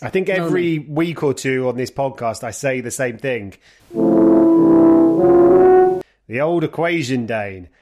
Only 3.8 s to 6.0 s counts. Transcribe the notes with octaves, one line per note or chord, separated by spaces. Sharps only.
C#3 F3 A3 C4 E4
C3 E3 A3 D4
E2 C#3 F#3 F4
F#4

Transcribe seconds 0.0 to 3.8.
I think every week or two on this podcast, I say the same thing.